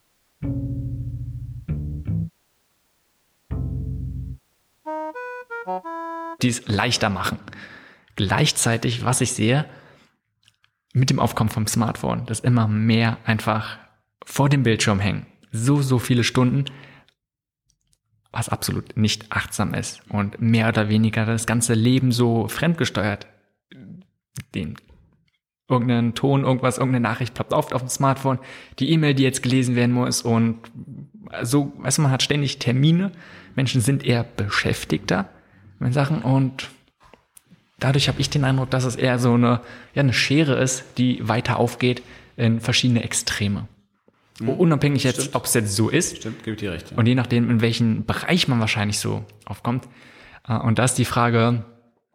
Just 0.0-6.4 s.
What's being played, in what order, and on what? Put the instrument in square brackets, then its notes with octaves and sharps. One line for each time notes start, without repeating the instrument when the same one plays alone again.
[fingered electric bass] F1 A#1 C3 C#4
F1 D2 D3
D1 G#2 E3
[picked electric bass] B1 F2 C3
[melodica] D#4
B4
A#4
F#3
E4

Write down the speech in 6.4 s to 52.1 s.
die es leichter machen. Gleichzeitig, was ich sehe, mit dem Aufkommen vom Smartphone, dass immer mehr einfach vor dem Bildschirm hängen. So, so viele Stunden, was absolut nicht achtsam ist und mehr oder weniger das ganze Leben so fremdgesteuert. Den irgendeinen Ton, irgendwas, irgendeine Nachricht ploppt oft auf dem Smartphone, die E-Mail, die jetzt gelesen werden muss und so, weißt du, man hat ständig Termine. Menschen sind eher beschäftigter mit Sachen und dadurch habe ich den Eindruck, dass es eher so eine, ja, eine Schere ist, die weiter aufgeht in verschiedene Extreme. Mhm. Unabhängig jetzt, ob es jetzt so ist. Stimmt, gebe ich dir recht. Ja. Und je nachdem, in welchen Bereich man wahrscheinlich so aufkommt. Äh, und da ist die Frage,